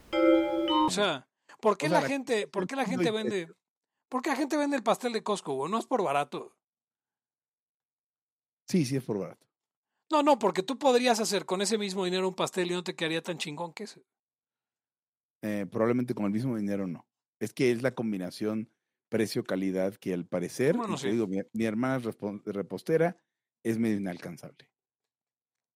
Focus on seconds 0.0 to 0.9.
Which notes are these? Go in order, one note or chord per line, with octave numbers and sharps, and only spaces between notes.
E4 F4 C5 D5 G#5
G#5
D#4 A#5 C6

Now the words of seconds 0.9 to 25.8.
Eh, sea, ¿por qué o sea, la gente, por qué la gente vende, por qué la gente vende el pastel de Costco, güey? No es por barato. sí, sí es por barato. No, no, porque tú podrías hacer con ese mismo dinero un pastel y no te quedaría tan chingón que ese. Eh, probablemente con el mismo dinero no. Es que es la combinación precio-calidad que al parecer, Bueno, sí. digo, mi, mi hermana es repostera, es medio inalcanzable.